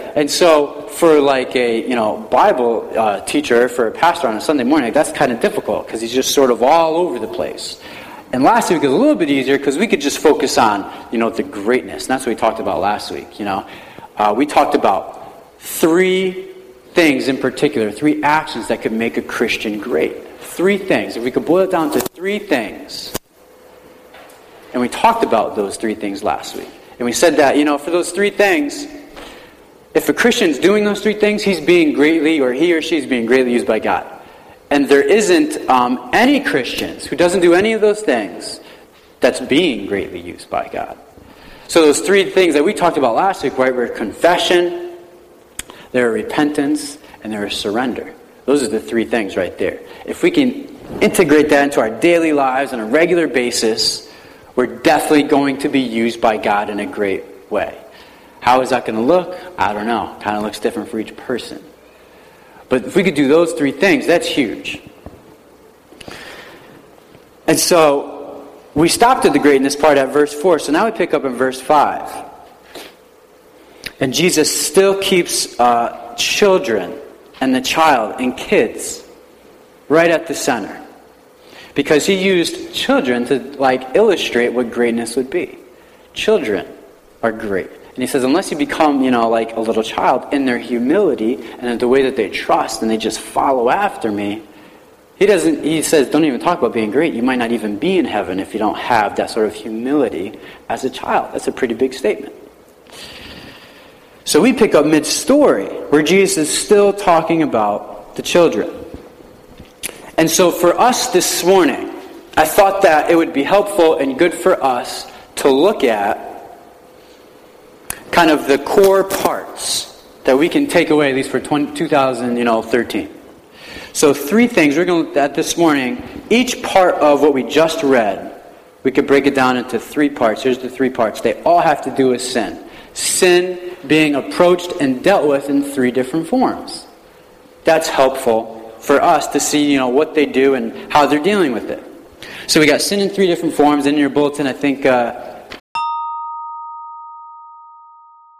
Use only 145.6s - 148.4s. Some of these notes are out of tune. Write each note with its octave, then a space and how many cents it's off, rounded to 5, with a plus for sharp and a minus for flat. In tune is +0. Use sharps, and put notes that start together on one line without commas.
A#5 +0 D#6 +0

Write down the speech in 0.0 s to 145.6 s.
And so for like a, you know, Bible uh, teacher, for a pastor on a Sunday morning, that's kind of difficult because he's just sort of all over the place. And last week was a little bit easier because we could just focus on, you know, the greatness. And that's what we talked about last week, you know. Uh, we talked about three things in particular, three actions that could make a Christian great. Three things. If we could boil it down to three things. And we talked about those three things last week. And we said that, you know, for those three things, if a Christian's doing those three things, he's being greatly, or he or she's being greatly used by God. And there isn't um, any Christians who doesn't do any of those things that's being greatly used by God. So those three things that we talked about last week, right, were confession, there are repentance, and there is surrender. Those are the three things right there. If we can integrate that into our daily lives on a regular basis, we're definitely going to be used by God in a great way. How is that going to look? I don't know. Kind of looks different for each person. But if we could do those three things, that's huge. And so we stopped at the greatness part at verse 4. So now we pick up in verse 5. And Jesus still keeps uh, children and the child and kids right at the center. Because he used children to like illustrate what greatness would be. Children are great. And he says, unless you become, you know, like a little child in their humility and in the way that they trust and they just follow after me, he doesn't he says, don't even talk about being great. You might not even be in heaven if you don't have that sort of humility as a child. That's a pretty big statement. So we pick up mid story where Jesus is still talking about the children. And so for us this morning, I thought that it would be helpful and good for us to look at kind of the core parts that we can take away, at least for 20, 2013. So, three things we're going to look at this morning. Each part of what we just read, we could break it down into three parts. Here's the three parts. They all have to do with sin. Sin being approached and dealt with in three different forms. That's helpful for us to see, you know, what they do and how they're dealing with it. So we got sin in three different forms. In your bulletin, I think uh,